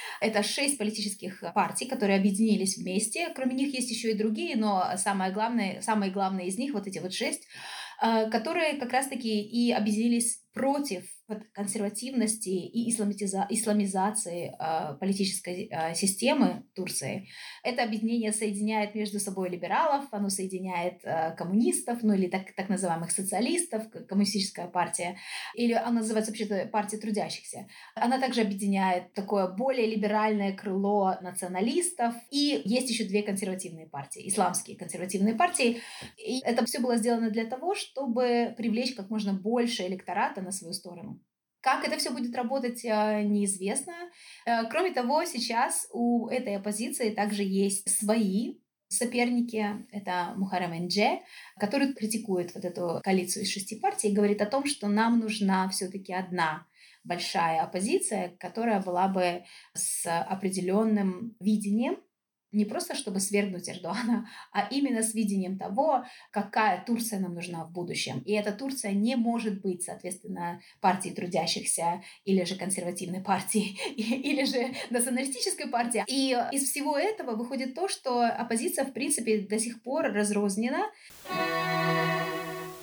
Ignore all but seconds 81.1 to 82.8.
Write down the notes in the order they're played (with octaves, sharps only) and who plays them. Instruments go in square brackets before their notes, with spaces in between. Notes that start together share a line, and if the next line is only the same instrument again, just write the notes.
[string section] E3 F#4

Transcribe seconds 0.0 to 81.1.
Это шесть политических партий, которые объединились вместе. Кроме них есть еще и другие, но самое главное, самые главные из них, вот эти вот шесть, э, которые как раз-таки и объединились против консервативности и исламиза исламизации э, политической э, системы Турции. Это объединение соединяет между собой либералов, оно соединяет э, коммунистов, ну или так, так называемых социалистов, коммунистическая партия, или она называется вообще-то партия трудящихся. Она также объединяет такое более либеральное крыло националистов, и есть еще две консервативные партии, исламские консервативные партии. И это все было сделано для того, чтобы привлечь как можно больше электората на свою сторону. Как это все будет работать, э, неизвестно. Э, кроме того, сейчас у этой оппозиции также есть свои соперники. Это Мухарам Эндже, который критикует вот эту коалицию из шести партий и говорит о том, что нам нужна все-таки одна большая оппозиция, которая была бы с определенным видением не просто чтобы свергнуть Эрдогана, а именно с видением того, какая Турция нам нужна в будущем. И эта Турция не может быть, соответственно, партией трудящихся или же консервативной партией, или же националистической партией. И из всего этого выходит то, что оппозиция, в принципе, до сих пор разрознена,